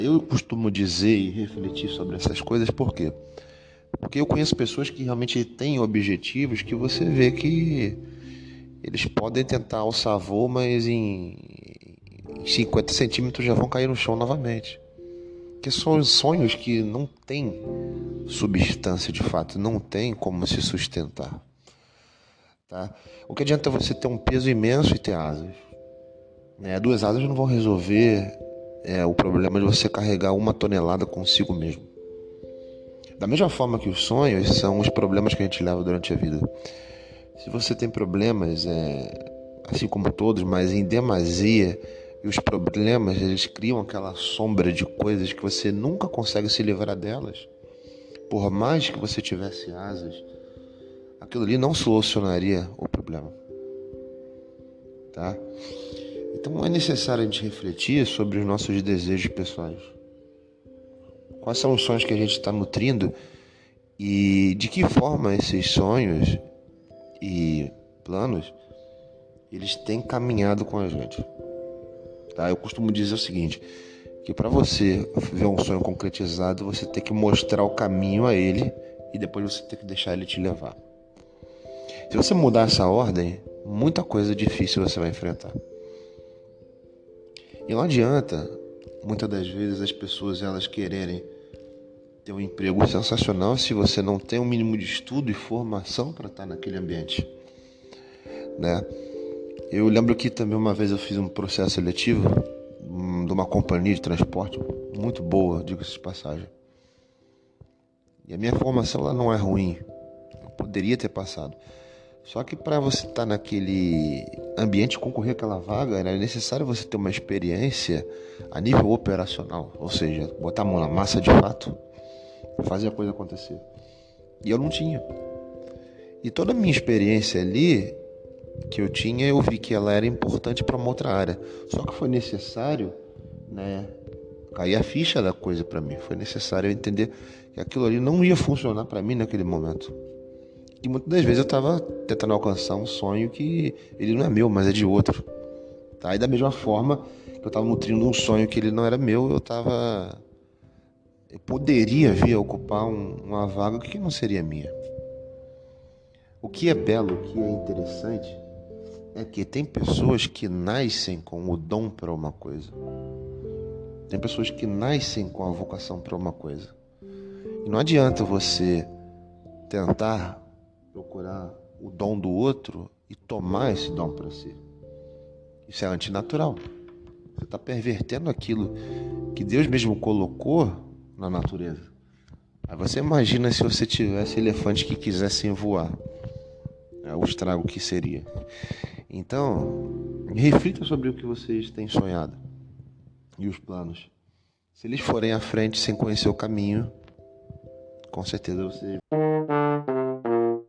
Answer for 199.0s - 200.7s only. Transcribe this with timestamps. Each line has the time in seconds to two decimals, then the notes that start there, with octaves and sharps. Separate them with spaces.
199.12 D#3
199.49 D3
199.87 C3
200.24 A#2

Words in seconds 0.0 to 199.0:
Eu costumo dizer e refletir sobre essas coisas por quê? Porque eu conheço pessoas que realmente têm objetivos que você vê que eles podem tentar alçar voo, mas em 50 centímetros já vão cair no chão novamente. Que são sonhos que não têm substância de fato, não tem como se sustentar. Tá? O que adianta você ter um peso imenso e ter asas? Né? Duas asas não vão resolver é o problema de você carregar uma tonelada consigo mesmo. Da mesma forma que os sonhos são os problemas que a gente leva durante a vida. Se você tem problemas, é, assim como todos, mas em demasia, e os problemas eles criam aquela sombra de coisas que você nunca consegue se livrar delas. Por mais que você tivesse asas, aquilo ali não solucionaria o problema. Tá? Então é necessário a gente refletir sobre os nossos desejos pessoais. Quais são os sonhos que a gente está nutrindo e de que forma esses sonhos e planos eles têm caminhado com a gente. Tá? Eu costumo dizer o seguinte, que para você ver um sonho concretizado, você tem que mostrar o caminho a ele e depois você tem que deixar ele te levar. Se você mudar essa ordem, muita coisa difícil você vai enfrentar. E não adianta, muitas das vezes, as pessoas elas quererem ter um emprego sensacional se você não tem um mínimo de estudo e formação para estar naquele ambiente, né? Eu lembro que também uma vez eu fiz um processo seletivo hum, de uma companhia de transporte muito boa, diga-se de passagem. E a minha formação ela não é ruim, eu poderia ter passado. Só que para você estar tá naquele ambiente concorrer aquela vaga, era necessário você ter uma experiência a nível operacional, ou seja, botar a mão na massa de fato, fazer a coisa acontecer. E eu não tinha. E toda a minha experiência ali que eu tinha, eu vi que ela era importante para uma outra área. Só que foi necessário, né, cair a ficha da coisa para mim. Foi necessário eu entender que aquilo ali não ia funcionar para mim naquele momento. E muitas das vezes eu estava tentando alcançar um sonho que ele não é meu, mas é de outro. Tá? E da mesma forma que eu estava nutrindo um sonho que ele não era meu, eu estava. Eu poderia vir a ocupar um, uma vaga que não seria minha. O que é belo, o que é interessante, é que tem pessoas que nascem com o dom para uma coisa. Tem pessoas que nascem com a vocação para uma coisa. E não adianta você tentar procurar o dom do outro e tomar esse dom para si. Isso é antinatural. Você está pervertendo aquilo que Deus mesmo colocou na natureza. Aí você imagina se você tivesse elefantes que quisessem voar. É o estrago que seria. Então, reflita sobre o que vocês têm sonhado e os planos. Se eles forem à frente sem conhecer o caminho, com certeza vocês